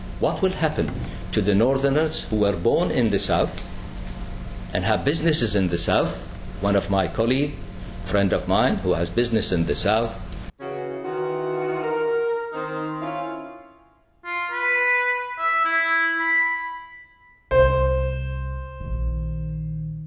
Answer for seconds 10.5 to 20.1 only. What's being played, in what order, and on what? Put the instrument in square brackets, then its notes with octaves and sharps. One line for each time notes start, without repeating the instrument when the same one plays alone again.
[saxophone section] C#3 E3 C#4 F#4
D#3 E3 F4 F#4
A#4
D#3 C4 D#4 C5
C#4 E4 F4 C#5 F5
[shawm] F4
B4
E5
E4
B5
[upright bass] C2 [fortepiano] C5
[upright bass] A#1 D#3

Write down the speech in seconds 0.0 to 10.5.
What will happen to the northerners who were born in the south and have businesses in the south? One of my colleagues, friend of mine, who has business in the south,